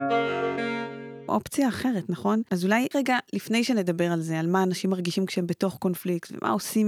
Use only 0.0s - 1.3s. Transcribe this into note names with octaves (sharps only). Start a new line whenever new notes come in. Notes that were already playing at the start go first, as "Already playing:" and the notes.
Already playing: C#3
A#3
F#2
A#3
A#3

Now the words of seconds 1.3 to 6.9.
אופציה אחרת, נכון? אז אולי רגע, לפני שנדבר על זה, על מה אנשים מרגישים כשהם בתוך קונפליקט, ומה עושים